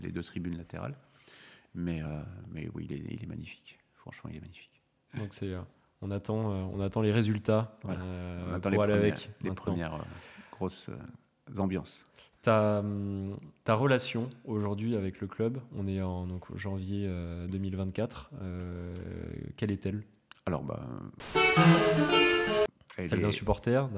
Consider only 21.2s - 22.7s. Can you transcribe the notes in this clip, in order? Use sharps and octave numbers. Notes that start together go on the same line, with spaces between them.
F#4 A4
D#3 E3
G#3
D4
F4 A4
G#3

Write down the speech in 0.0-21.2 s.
les deux tribunes latérales. Mais, euh, mais oui, il est, il est, magnifique. Franchement, il est magnifique. Donc c'est, euh, on attend, euh, on attend les résultats. on attend les premières, avec les premières grosses ambiances. Ta, hum, ta relation aujourd'hui avec le club, on est en donc, janvier 2024. quelle est-elle? Alors, bah,